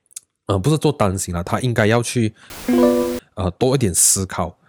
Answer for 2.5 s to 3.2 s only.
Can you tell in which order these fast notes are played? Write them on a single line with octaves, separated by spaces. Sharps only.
B3 F4 B4 D5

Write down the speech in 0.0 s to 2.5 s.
呃，不是做担心了，他应该要去